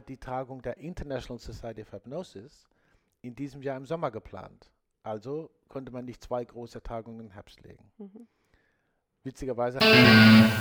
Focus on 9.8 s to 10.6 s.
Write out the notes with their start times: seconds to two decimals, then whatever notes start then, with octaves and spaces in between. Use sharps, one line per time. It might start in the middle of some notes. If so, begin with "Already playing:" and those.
9.81 A3
9.93 B2
10.05 A2